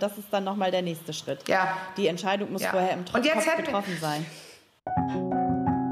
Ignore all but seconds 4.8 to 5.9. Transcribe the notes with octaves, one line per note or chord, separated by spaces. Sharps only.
F#5
C3 G#5
F#3
C4 F#5
C3
C3 G#5